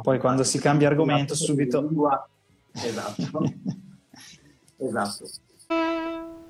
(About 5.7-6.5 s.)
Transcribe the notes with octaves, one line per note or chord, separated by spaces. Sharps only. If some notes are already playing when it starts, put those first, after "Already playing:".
Already playing: E4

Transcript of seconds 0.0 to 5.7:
poi quando si cambia argomento subito... Esatto. esatto.